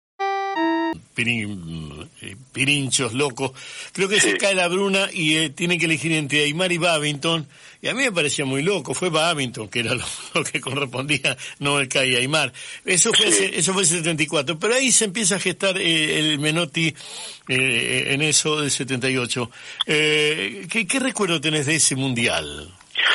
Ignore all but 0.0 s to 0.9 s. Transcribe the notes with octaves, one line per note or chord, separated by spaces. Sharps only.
G4
E4 A#5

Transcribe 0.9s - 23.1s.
eh, pirinchos locos, creo que se cae la Bruna y eh, tiene que elegir entre Aymar y Babington, y a mí me parecía muy loco, fue Babington, que era lo, que correspondía, no el cae Aymar. Eso fue, eso fue el 74, pero ahí se empieza a gestar eh, el Menotti en eso del 78. Eh, ¿qué, ¿Qué recuerdo tenés de ese mundial?